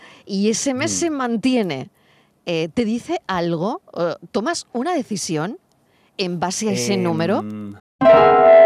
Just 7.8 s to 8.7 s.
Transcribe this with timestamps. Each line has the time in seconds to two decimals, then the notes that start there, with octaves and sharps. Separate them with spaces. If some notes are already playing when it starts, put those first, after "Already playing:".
8.01 C4
8.05 E5
8.09 A#4
8.13 B3
8.17 G#4